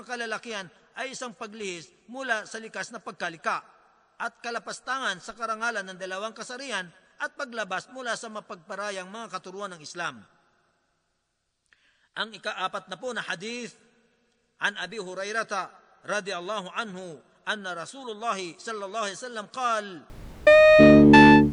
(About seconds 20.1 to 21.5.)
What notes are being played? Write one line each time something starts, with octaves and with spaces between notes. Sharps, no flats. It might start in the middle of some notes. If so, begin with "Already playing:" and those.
D#5
D2
A5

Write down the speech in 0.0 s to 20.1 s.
kalalakihan ay isang paglihis mula sa likas na pagkalika at kalapastangan sa karangalan ng dalawang kasarian at paglabas mula sa mapagparayang mga katuruan ng Islam. Ang ikaapat na po na hadith, an Abi Hurairata radiyallahu anhu, anna Rasulullah sallallahu alaihi wasallam qal,